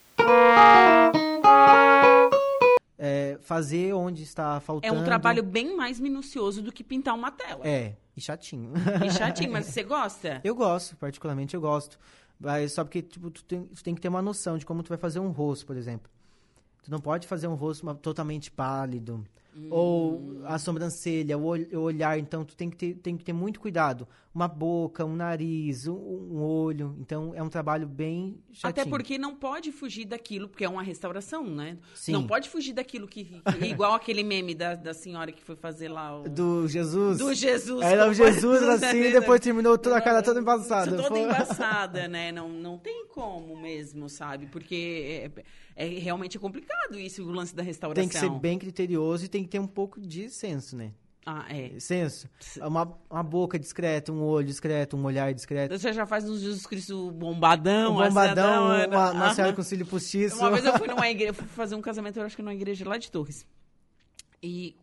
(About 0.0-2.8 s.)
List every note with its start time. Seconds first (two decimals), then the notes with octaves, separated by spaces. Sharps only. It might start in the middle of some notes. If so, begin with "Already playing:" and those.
0.19 A#4
0.27 A#3 B4
0.57 G#4
0.74 F#4
0.86 E4
1.15 D#4
1.44 C#4 G#4
1.67 G#4
1.73 A#4
2.03 B4
2.32 C#5
2.62 B4